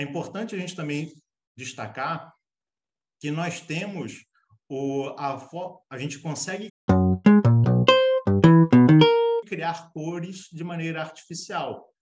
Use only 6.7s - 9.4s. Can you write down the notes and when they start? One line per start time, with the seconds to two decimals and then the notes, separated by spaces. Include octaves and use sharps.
6.89 F#2
7.26 G#3
7.45 A#2
7.66 B1
7.88 C5
8.27 G2
8.44 E3
8.73 B2
8.89 D#3
9.01 A#4